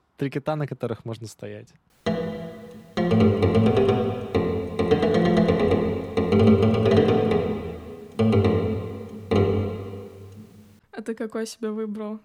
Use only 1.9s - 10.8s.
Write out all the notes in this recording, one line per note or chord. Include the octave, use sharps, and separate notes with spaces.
E3
F3
A2
G2
F2
A2
B2
C3
B2
F2
F2
D3
E3
F3
F3
E3
F2
E2
F2
F2
G2
A2
G2
A2
A2
C3
E3
D3
B2
E2
A2
G2
F2
F2
G2